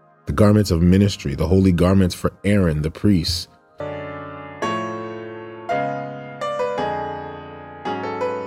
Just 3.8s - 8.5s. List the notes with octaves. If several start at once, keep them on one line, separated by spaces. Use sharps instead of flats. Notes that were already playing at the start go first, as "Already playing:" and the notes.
Already playing: F#2 D3 G#3 C#4 D5
A2 F3 A3 C#5
C#3 G#3 B3 F5
D5
B4
F2 D3 G#3 G#4
G#2 F#3 C#4 G#4
A4
B4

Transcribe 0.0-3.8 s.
the garments of ministry, the holy garments for Aaron the priest,